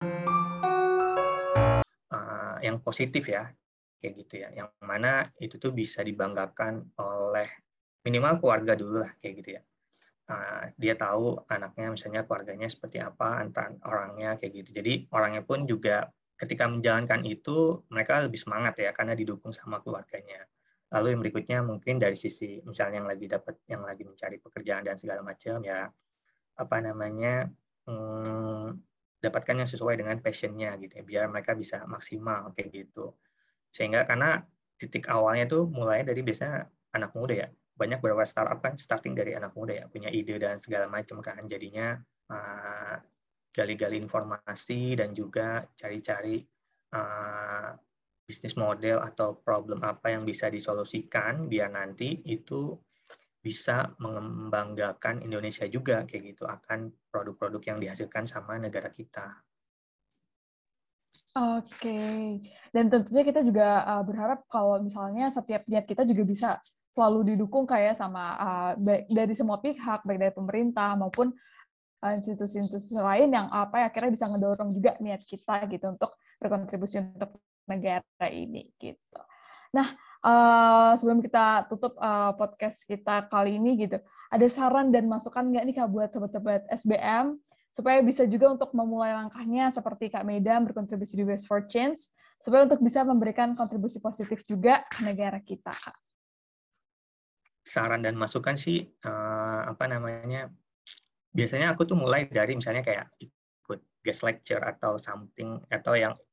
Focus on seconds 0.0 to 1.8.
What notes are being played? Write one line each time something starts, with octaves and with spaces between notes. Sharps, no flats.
F3
D6
F#4
E6
C#5
A#1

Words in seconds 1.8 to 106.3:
uh, yang positif ya, kayak gitu ya, yang mana itu tuh bisa dibanggakan oleh minimal keluarga dulu lah kayak gitu ya. Uh, dia tahu anaknya misalnya keluarganya seperti apa antar orangnya kayak gitu. Jadi orangnya pun juga ketika menjalankan itu mereka lebih semangat ya karena didukung sama keluarganya lalu yang berikutnya mungkin dari sisi misalnya yang lagi dapat yang lagi mencari pekerjaan dan segala macam ya apa namanya hmm, dapatkan yang sesuai dengan passionnya gitu ya biar mereka bisa maksimal kayak gitu. Sehingga karena titik awalnya tuh mulai dari biasanya anak muda ya banyak beberapa startup kan starting dari anak muda ya punya ide dan segala macam kan jadinya uh, gali-gali informasi dan juga cari-cari uh, bisnis model atau problem apa yang bisa disolusikan biar nanti itu bisa mengembanggakan Indonesia juga kayak gitu akan produk-produk yang dihasilkan sama negara kita. Oke, dan tentunya kita juga uh, berharap kalau misalnya setiap niat kita juga bisa selalu didukung kayak sama uh, baik dari semua pihak baik dari pemerintah maupun uh, institusi-institusi lain yang apa ya akhirnya bisa ngedorong juga niat kita gitu untuk berkontribusi untuk negara ini gitu. Nah, uh, sebelum kita tutup uh, podcast kita kali ini gitu, ada saran dan masukan nggak nih Kak buat sobat-sobat SBM supaya bisa juga untuk memulai langkahnya seperti Kak Medan berkontribusi di West for Change supaya untuk bisa memberikan kontribusi positif juga ke negara kita, Kak saran dan masukan sih uh, apa namanya biasanya aku tuh mulai dari misalnya kayak ikut guest lecture atau something atau yang